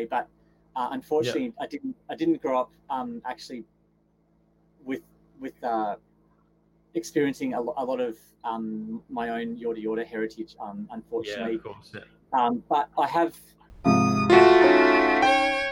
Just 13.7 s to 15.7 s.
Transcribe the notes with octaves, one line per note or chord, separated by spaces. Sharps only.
G#2 C3 F3 D#6
A3 F4 F#4
C#4 D#4 A6
C#5 G5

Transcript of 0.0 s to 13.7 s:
But uh, unfortunately, I didn't I didn't grow up um, actually with with uh, experiencing a, a lot of um, my own Yorta Yorta heritage. Um, Yeah, unfortunately, of course. Yeah. um, but I have